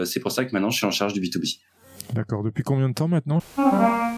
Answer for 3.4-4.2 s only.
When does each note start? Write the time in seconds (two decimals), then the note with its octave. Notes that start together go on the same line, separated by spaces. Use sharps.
3.58 C#4
3.65 C4
3.71 G3
3.78 A#3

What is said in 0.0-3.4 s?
c'est pour ça que maintenant je suis en charge du B2B. D'accord. Depuis combien de temps maintenant